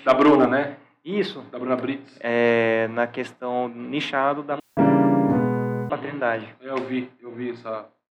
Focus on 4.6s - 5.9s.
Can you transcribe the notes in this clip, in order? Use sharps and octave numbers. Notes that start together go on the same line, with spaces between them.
C#3 E3 G3 A#3 D4
B2 G#3 B3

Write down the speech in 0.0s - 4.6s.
Da Bruna, do, né? Isso. Da Bruna Brits. É, na questão nichado da uhum.